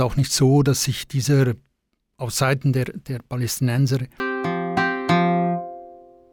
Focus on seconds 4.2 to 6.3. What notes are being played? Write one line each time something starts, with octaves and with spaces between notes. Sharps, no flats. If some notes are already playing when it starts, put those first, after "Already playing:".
Already playing: C4 G4
F3
C4 G4
F3